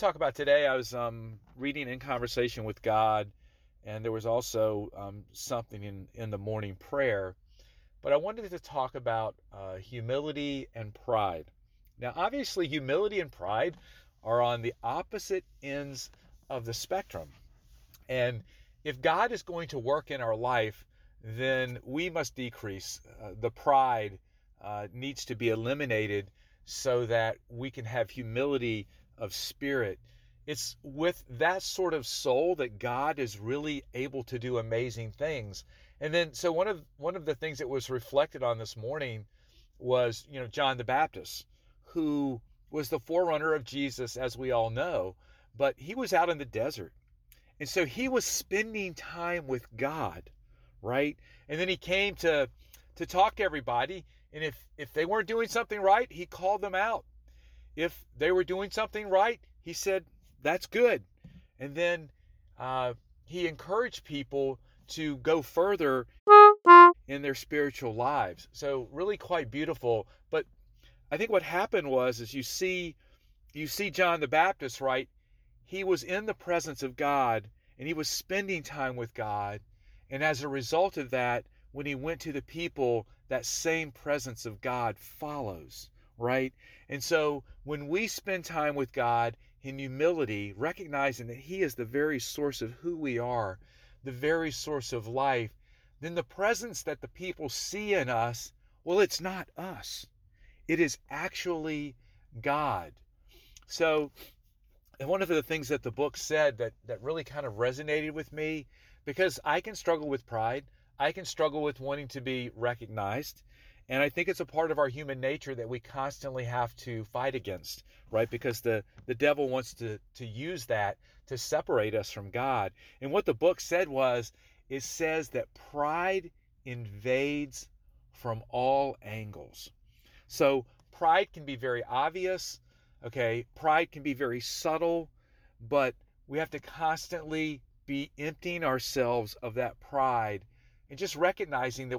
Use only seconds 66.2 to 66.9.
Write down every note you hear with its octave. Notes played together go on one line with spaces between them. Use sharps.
G#4
F4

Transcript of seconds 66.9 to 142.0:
in their spiritual lives. So really quite beautiful. But I think what happened was is you see you see John the Baptist, right? He was in the presence of God and he was spending time with God. And as a result of that, when he went to the people, that same presence of God follows right? And so when we spend time with God in humility, recognizing that He is the very source of who we are, the very source of life, then the presence that the people see in us, well, it's not us. It is actually God. So, one of the things that the book said that, that really kind of resonated with me, because I can struggle with pride, I can struggle with wanting to be recognized. And I think it's a part of our human nature that we constantly have to fight against, right? Because the, the devil wants to, to use that to separate us from God. And what the book said was, it says that pride invades from all angles. So pride can be very obvious, okay? Pride can be very subtle, but we have to constantly be emptying ourselves of that pride and just recognizing that